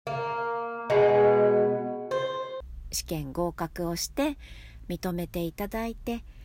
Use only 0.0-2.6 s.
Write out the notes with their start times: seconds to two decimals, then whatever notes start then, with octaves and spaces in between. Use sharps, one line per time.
0.07 A#3
0.90 B2 G#3 B3
2.11 C5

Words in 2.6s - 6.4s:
試験合格をして認めていただいて